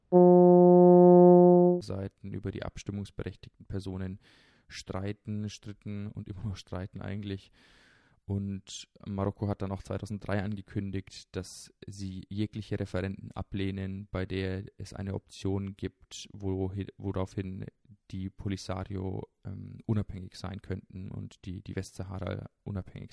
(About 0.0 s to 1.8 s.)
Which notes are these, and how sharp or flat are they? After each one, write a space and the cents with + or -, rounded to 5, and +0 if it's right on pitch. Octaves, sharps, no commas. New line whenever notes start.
F3 +30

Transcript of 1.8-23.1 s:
Seiten über die abstimmungsberechtigten Personen streiten, stritten und immer noch streiten eigentlich. Und Marokko hat dann auch 2003 angekündigt, dass sie jegliche Referenten ablehnen, bei der es eine Option gibt, wo, woraufhin die Polisario ähm, unabhängig sein könnten und die, die Westsahara unabhängig